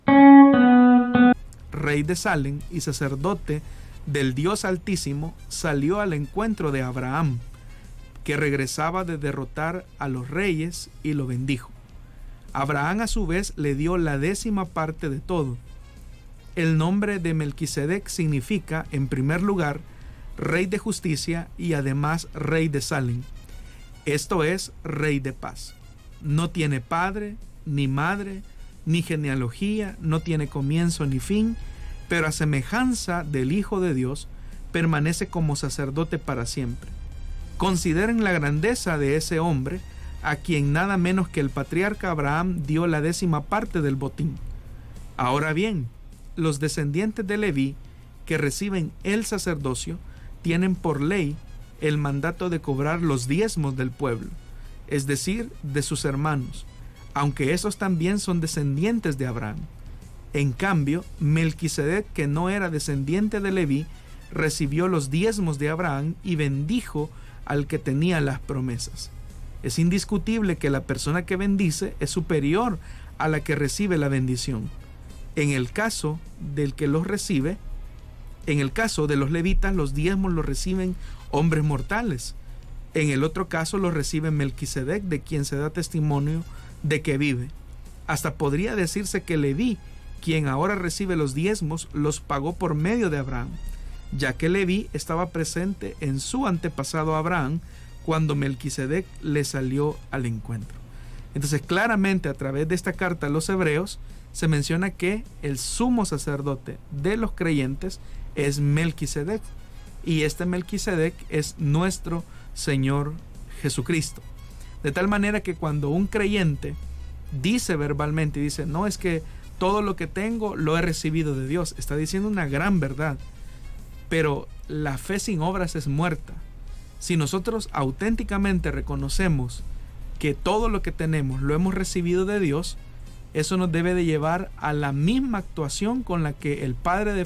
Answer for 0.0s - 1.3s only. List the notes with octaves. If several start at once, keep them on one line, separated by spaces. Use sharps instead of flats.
C#4
B3
B3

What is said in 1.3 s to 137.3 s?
rey de Salem y sacerdote del Dios Altísimo, salió al encuentro de Abraham, que regresaba de derrotar a los reyes y lo bendijo. Abraham a su vez le dio la décima parte de todo. El nombre de Melquisedec significa, en primer lugar, rey de justicia y además rey de Salem. Esto es rey de paz. No tiene padre, ni madre, ni genealogía, no tiene comienzo ni fin, pero a semejanza del Hijo de Dios, permanece como sacerdote para siempre. Consideren la grandeza de ese hombre, a quien nada menos que el patriarca Abraham dio la décima parte del botín. Ahora bien, los descendientes de Leví, que reciben el sacerdocio, tienen por ley el mandato de cobrar los diezmos del pueblo, es decir, de sus hermanos, aunque esos también son descendientes de Abraham. En cambio, Melquisedec, que no era descendiente de Leví, recibió los diezmos de Abraham y bendijo al que tenía las promesas. Es indiscutible que la persona que bendice es superior a la que recibe la bendición. En el caso del que los recibe, en el caso de los levitas, los diezmos los reciben hombres mortales. En el otro caso los recibe Melquisedec, de quien se da testimonio de que vive. Hasta podría decirse que Leví, quien ahora recibe los diezmos, los pagó por medio de Abraham, ya que Leví estaba presente en su antepasado Abraham cuando Melquisedec le salió al encuentro. Entonces, claramente a través de esta carta a los hebreos se menciona que el sumo sacerdote de los creyentes es Melquisedec. Y este Melquisedec es nuestro Señor Jesucristo. De tal manera que cuando un creyente dice verbalmente, dice, no es que todo lo que tengo lo he recibido de Dios, está diciendo una gran verdad. Pero la fe sin obras es muerta. Si nosotros auténticamente reconocemos que todo lo que tenemos lo hemos recibido de Dios, eso nos debe de llevar a la misma actuación con la que el padre de